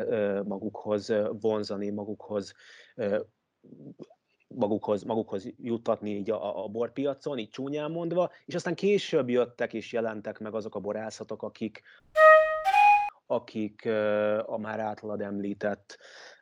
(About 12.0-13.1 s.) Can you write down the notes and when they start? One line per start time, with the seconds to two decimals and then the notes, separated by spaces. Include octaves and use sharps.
12.16 D#5
12.65 G5
12.72 G#5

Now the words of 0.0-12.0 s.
magukhoz vonzani magukhoz magukhoz, magukhoz juttatni így a, a borpiacon, így csúnyán mondva, és aztán később jöttek és jelentek meg azok a borászatok, akik,